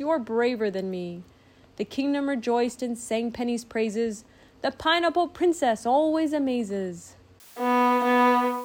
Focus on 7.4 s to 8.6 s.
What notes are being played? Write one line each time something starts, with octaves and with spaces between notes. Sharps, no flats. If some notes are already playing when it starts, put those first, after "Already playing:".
B3
B3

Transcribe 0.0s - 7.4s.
you're braver than me. The kingdom rejoiced and sang Penny's praises. The pineapple princess always amazes.